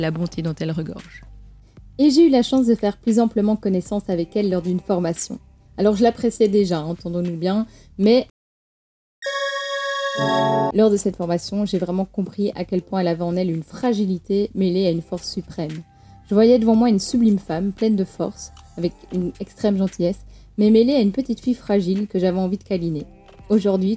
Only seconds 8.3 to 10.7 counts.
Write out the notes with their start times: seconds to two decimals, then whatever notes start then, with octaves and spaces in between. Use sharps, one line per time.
9.22 C#5 G#6 A#6
10.18 C#3 F#3 A3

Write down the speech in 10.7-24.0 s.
lors de cette formation, j'ai vraiment compris à quel point elle avait en elle une fragilité mêlée à une force suprême. Je voyais devant moi une sublime femme, pleine de force, avec une extrême gentillesse, mais mêlée à une petite fille fragile que j'avais envie de câliner. Aujourd'hui,